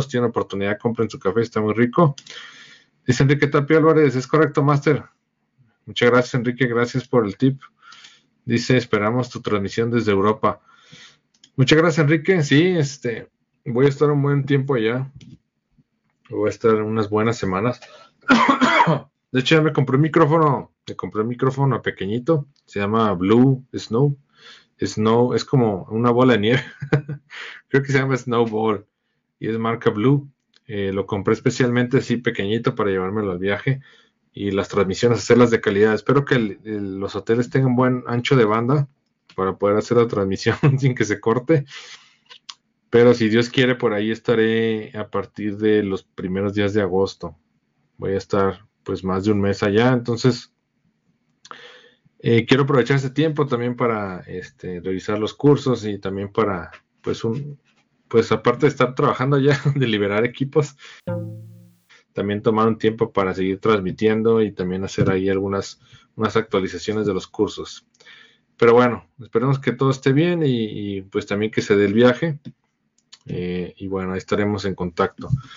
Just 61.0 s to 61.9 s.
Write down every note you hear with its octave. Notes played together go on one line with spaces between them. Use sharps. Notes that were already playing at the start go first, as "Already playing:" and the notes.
A2 F3